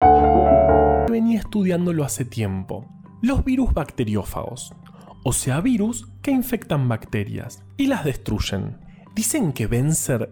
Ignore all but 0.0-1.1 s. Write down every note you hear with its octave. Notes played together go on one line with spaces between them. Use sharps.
D2 F#5
D2
F5
F#3
E5
C#3
D2 A#4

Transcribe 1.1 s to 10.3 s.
venía estudiándolo hace tiempo, los virus bacteriófagos, o sea, virus que infectan bacterias y las destruyen. Dicen que Benzer